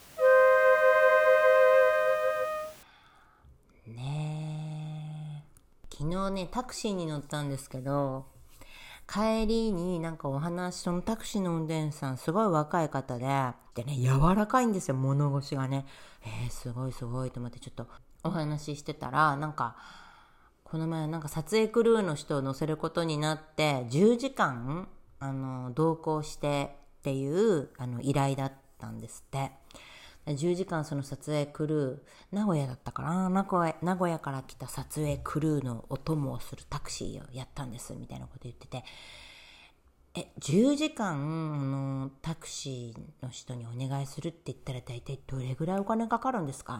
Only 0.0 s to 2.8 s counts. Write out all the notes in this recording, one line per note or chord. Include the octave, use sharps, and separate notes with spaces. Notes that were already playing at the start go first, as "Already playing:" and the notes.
C5 D#5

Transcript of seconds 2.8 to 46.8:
ねえ昨日ねタクシーに乗ったんですけど帰りになんかお話、そのタクシーの運転手さん、すごい若い方で、でね、柔らかいんですよ、物腰がね。えー、すごいすごいと思ってちょっとお話ししてたら、なんか、この前なんか撮影クルーの人を乗せることになって、10時間、あの、同行してっていう、あの、依頼だったんですって。10時間その撮影クルー、名古屋だったかな？名古屋名古屋から来た撮影クルーのお供をするタクシーをやったんです、みたいなこと言ってて、え、10時間、の、タクシーの人にお願いするって言ったら大体どれぐらいお金かかるんですか？